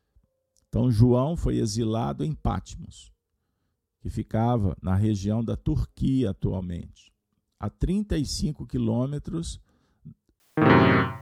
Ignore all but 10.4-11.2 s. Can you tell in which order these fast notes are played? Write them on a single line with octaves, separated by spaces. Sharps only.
D#3 A2 C3 F#2